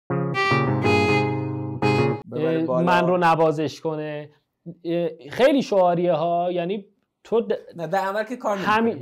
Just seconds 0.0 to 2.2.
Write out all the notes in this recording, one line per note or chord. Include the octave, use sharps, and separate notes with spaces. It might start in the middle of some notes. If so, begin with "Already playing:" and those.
C#3 F3
G4
A#2 C#3
G#2 C3
G2 A#2 G#4
G#2 C3
G#2 C3 G#4
A#2 C#3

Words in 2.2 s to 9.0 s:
من رو نوازش کنه. خیلی شعاریه ها یعنی تو د- نه در عمل که کار نمی‌کنه.